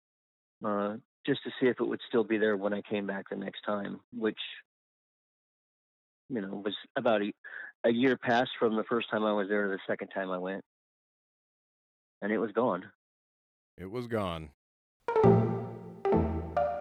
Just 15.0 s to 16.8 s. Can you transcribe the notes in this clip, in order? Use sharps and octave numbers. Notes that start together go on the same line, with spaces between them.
A#4
A4
A#2 F3 A3 G4
G4
E2 E3 A3 A4
D5 F5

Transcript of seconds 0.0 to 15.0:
uh, just to see if it would still be there when I came back the next time, which, you know, was about a, a year past from the first time I was there to the second time I went, and it was gone. It was gone.